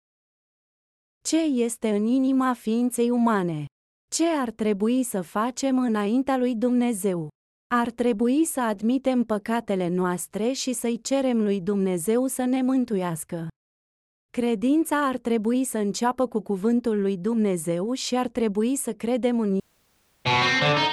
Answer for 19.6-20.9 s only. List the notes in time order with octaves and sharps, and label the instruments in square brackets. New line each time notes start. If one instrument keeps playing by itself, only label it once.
[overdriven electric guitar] B2
C4
D3
D#4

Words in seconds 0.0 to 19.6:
Ce este în inima ființei umane? Ce ar trebui să facem înaintea lui Dumnezeu? Ar trebui să admitem păcatele noastre și să-i cerem lui Dumnezeu să ne mântuiască. Credința ar trebui să înceapă cu cuvântul lui Dumnezeu și ar trebui să credem în